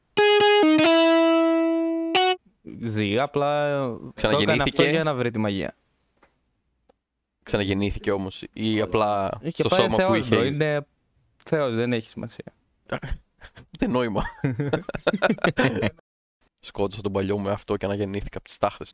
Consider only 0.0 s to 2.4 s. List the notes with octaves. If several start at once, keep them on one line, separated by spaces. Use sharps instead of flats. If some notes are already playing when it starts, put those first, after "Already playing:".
G#4
G#4
D#4
D#4
E4
F#4